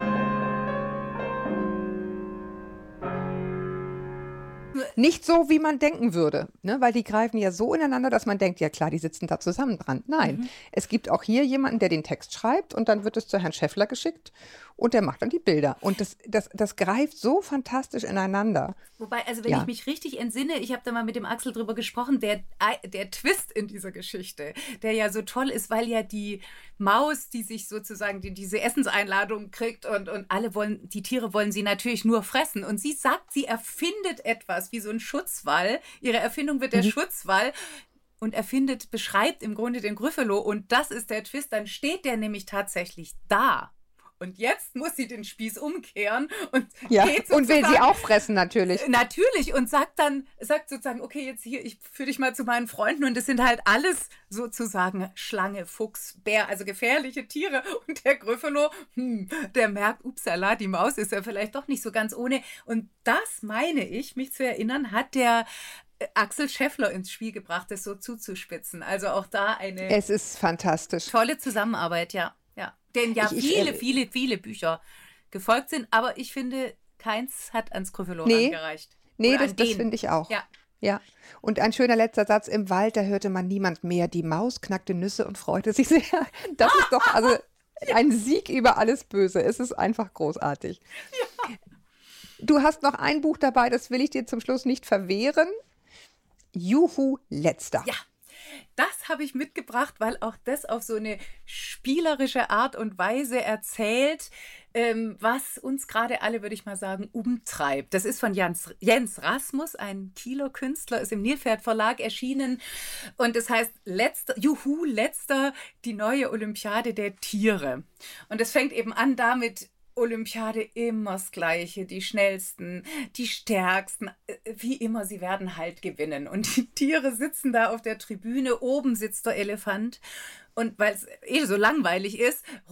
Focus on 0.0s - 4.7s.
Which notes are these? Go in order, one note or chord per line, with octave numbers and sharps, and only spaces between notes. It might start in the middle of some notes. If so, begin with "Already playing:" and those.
Already playing: D#2 C#3 G#3 C5
C5
C5
C#5
A#4
C5
G#2 F#3 C5
F#2 C#3 F#3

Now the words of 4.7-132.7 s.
nur, nicht so, wie man denken würde, ne? weil die greifen ja so ineinander, dass man denkt, ja klar, die sitzen da zusammen dran. Nein, mhm. es gibt auch hier jemanden, der den Text schreibt und dann wird es zu Herrn Scheffler geschickt und der macht dann die Bilder. Und das, das, das greift so fantastisch ineinander. Wobei, also wenn ja. ich mich richtig entsinne, ich habe da mal mit dem Axel drüber gesprochen, der, der Twist in dieser Geschichte, der ja so toll ist, weil ja die Maus, die sich sozusagen die, diese Essenseinladung kriegt und, und alle wollen, die Tiere wollen sie natürlich nur fressen. Und sie sagt, sie erfindet etwas wie so ein Schutzwall. Ihre Erfindung wird der mhm. Schutzwall und erfindet, beschreibt im Grunde den Gryffalo und das ist der Twist, dann steht der nämlich tatsächlich da. Und jetzt muss sie den Spieß umkehren und ja, geht und will sie auch fressen natürlich. Natürlich und sagt dann sagt sozusagen okay jetzt hier ich führe dich mal zu meinen Freunden und es sind halt alles sozusagen Schlange, Fuchs, Bär, also gefährliche Tiere und der Gryffalo, hm, der merkt, upsala, die Maus ist ja vielleicht doch nicht so ganz ohne und das meine ich, mich zu erinnern, hat der äh, Axel Scheffler ins Spiel gebracht, das so zuzuspitzen. Also auch da eine. Es ist fantastisch. Tolle Zusammenarbeit, ja denn ja ich, viele, ich, viele, viele Bücher gefolgt sind, aber ich finde, keins hat ans Gryffindor nee, angereicht. Nee, das, das finde ich auch. Ja. Ja, und ein schöner letzter Satz. Im Wald, da hörte man niemand mehr. Die Maus knackte Nüsse und freute sich sehr. Das ist doch also ein Sieg über alles Böse. Es ist einfach großartig. Ja. Du hast noch ein Buch dabei, das will ich dir zum Schluss nicht verwehren. Juhu, letzter. Ja, das habe ich mitgebracht, weil auch das auf so eine spielerische Art und Weise erzählt, ähm, was uns gerade alle, würde ich mal sagen, umtreibt. Das ist von Jens, Jens Rasmus, ein Kieler Künstler, ist im Nilpferd Verlag erschienen und das heißt letzter, Juhu, letzter, die neue Olympiade der Tiere. Und es fängt eben an damit, Olympiade immer das Gleiche, die schnellsten, die stärksten, äh, wie immer, sie werden halt gewinnen. Und die Tiere sitzen da auf der Tribüne, oben sitzt der Elefant und weil es eh so langweilig ist,